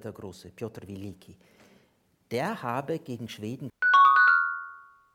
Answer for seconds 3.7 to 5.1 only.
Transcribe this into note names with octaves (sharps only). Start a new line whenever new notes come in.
F#6
C#6
D#6
F#6
F6